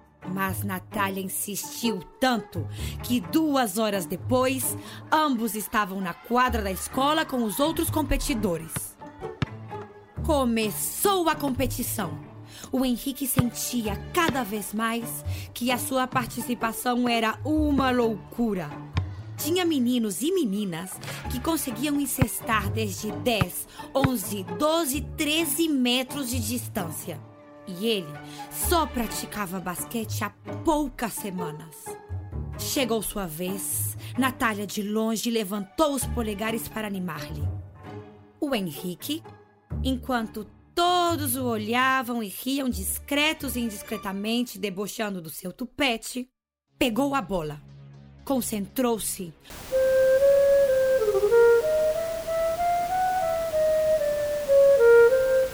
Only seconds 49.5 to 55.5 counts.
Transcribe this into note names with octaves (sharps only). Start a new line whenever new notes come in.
C5
C#5
C5
A4
G#4
G4
G#4
A#4
D#5
E5
E5
F5
F#5
E5
D#5
D5
C#5
A#4
C5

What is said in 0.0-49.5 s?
Mas Natália insistiu tanto que duas horas depois, ambos estavam na quadra da escola com os outros competidores. Começou a competição. O Henrique sentia cada vez mais que a sua participação era uma loucura. Tinha meninos e meninas que conseguiam incestar desde 10, 11, 12, 13 metros de distância. E ele só praticava basquete há poucas semanas. Chegou sua vez. Natália, de longe, levantou os polegares para animar-lhe. O Henrique, enquanto todos o olhavam e riam discretos e indiscretamente, debochando do seu tupete, pegou a bola. Concentrou-se,